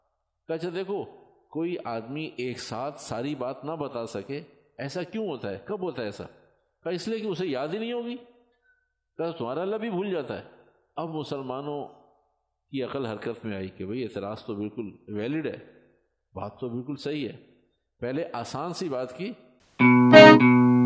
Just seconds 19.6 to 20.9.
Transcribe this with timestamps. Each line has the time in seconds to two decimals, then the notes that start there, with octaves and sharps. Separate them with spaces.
19.81 B2
20.10 C#3 G#3 D#4
20.40 B2